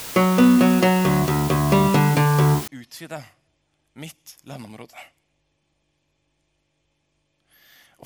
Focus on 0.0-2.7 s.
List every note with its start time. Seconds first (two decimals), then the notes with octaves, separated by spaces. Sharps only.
0.16 F#3
0.38 B3
0.61 F#3
0.83 F#3
1.05 D2
1.28 D2
1.50 D2
1.72 G3
1.94 D3
2.17 D3
2.39 D2